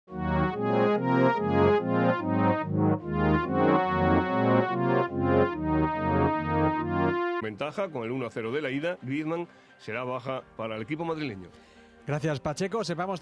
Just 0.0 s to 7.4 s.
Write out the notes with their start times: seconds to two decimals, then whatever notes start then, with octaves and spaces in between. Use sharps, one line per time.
0.10 D#2 D#3 F#3 A#3 F#4
0.51 A#2 F#3 G#3 C4 G#4
0.93 C3 F3 A#3 C4 A#4
1.34 F#2 C#3 F3 G#3 A#3 G#4
1.76 A#2 F3 G#3 C4 F4
2.18 G#2 F#3 C4 D#4
2.60 G#2 D#3 F#3
3.01 D#2 D#3 G#3 F4
3.42 F#2 D#3 F#3 G#3 C4 F#4
3.85 F2 D#3 A#3
4.26 A#2 G#3 C4
4.67 C3 F#3 A#3 F4
5.09 F#2 C#3 G#3 C4 F4
5.50 D#2 D#3 F#3 D#4
5.93 F2 C#3 F#3 A#3
6.33 F2 D#3 A#3
6.75 F#2 D#3 A#3 F4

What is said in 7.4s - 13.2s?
ventaja con el 1-0 de la ida. Griezmann será baja para el equipo madrileño. Gracias Pacheco. Sepamos